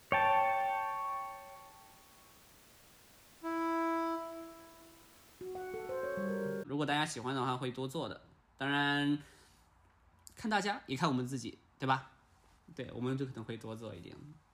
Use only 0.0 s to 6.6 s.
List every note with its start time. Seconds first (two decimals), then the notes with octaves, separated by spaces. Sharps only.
0.12 C#5 G5 A5
3.44 E4
5.41 F#4
5.55 F#5
5.74 A4
5.89 C5
6.03 C#5
6.17 G3
6.29 A#4
6.45 D3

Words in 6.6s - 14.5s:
如果大家喜欢的话，会多做的。当然，看大家也看我们自己，对吧？对，我们就可能会多做一点。